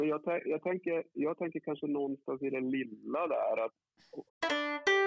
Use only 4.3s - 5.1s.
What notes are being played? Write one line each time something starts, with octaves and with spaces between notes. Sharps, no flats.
E4
D4
G4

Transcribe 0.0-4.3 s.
Men jag, jag, tänker, jag tänker kanske någonstans i det lilla där att